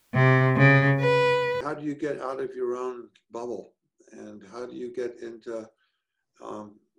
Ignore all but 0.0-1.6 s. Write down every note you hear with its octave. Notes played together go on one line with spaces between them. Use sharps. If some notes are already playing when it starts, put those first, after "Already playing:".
C3
C#3
B4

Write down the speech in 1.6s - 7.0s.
How do you get out of your own bubble? And how do you get into um,